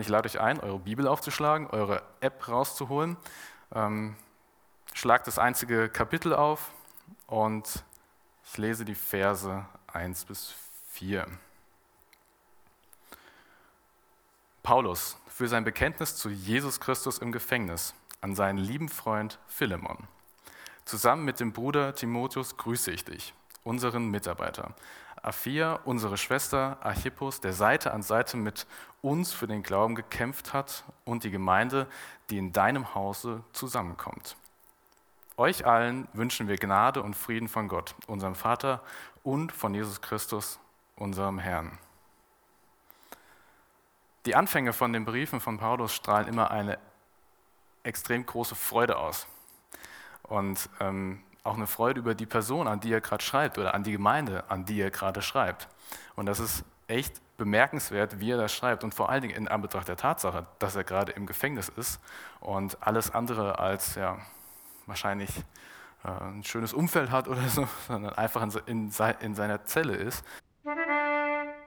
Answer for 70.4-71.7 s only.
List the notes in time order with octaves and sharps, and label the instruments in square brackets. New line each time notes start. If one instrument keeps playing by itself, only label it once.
[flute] D4
E4
D4